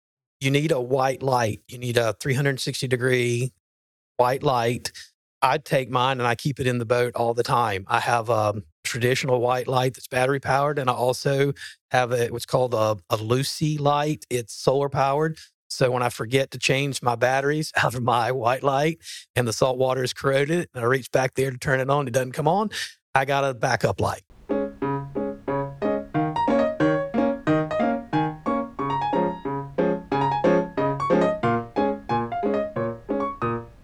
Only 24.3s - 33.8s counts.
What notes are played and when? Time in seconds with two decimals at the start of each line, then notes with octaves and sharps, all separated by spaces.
24.49 G#3 C#4
24.82 C#3
25.15 G#3 C#4
25.48 C#3 C#5
25.82 G#3 C#4 D#5
26.14 D#3 F5
26.36 A#5
26.48 A#3 C#4 C#5
26.59 D#5
26.80 D#3 C#5
27.14 A#3 C#4
27.47 D#3 D#5
27.71 D#5
27.79 A#3 C#4 F5
28.13 D#3 G#5
28.46 A#3 C#4 C#6
28.79 C#3 C#6
28.90 A#5
29.01 G#5
29.13 F3 G#3 C#4 A#5
29.45 C#3
29.78 F3 G#3 C#4
30.12 C#3 G#5
30.21 A#5
30.31 G#5
30.44 F3 G#3 C#4 C#5
30.77 C#3 D#5
31.00 C#6
31.10 F3 G#3 C#4
31.21 D#5
31.43 A#2 F5
31.76 G#3 C#4 G#5
32.09 A#2 G#5
32.32 F5
32.43 G#3 C#4
32.54 D#5
32.76 A#2 C#5
33.09 G#3 C#4
33.20 C#6
33.42 A#2 D#6